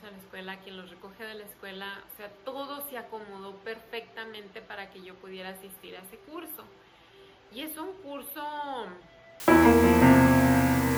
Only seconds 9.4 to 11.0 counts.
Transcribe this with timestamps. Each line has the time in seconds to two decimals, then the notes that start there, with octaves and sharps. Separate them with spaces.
9.48 E2 E4
9.65 A#3
9.83 F3
10.01 C3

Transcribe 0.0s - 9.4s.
a la escuela, quien los recoge de la escuela, o sea, todo se acomodó perfectamente para que yo pudiera asistir a ese curso. Y es un curso